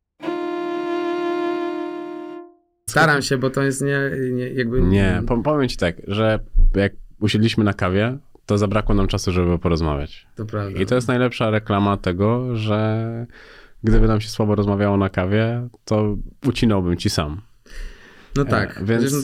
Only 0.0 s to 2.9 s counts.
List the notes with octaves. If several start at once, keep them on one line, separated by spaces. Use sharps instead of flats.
D#4 F4